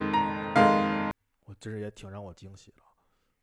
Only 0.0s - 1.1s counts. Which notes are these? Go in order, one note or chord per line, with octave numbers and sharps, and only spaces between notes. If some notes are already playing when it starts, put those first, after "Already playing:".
Already playing: F2 D#3 G#3
A#5
F2 D#3 G#3 F5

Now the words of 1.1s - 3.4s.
我真是也挺让我惊喜的，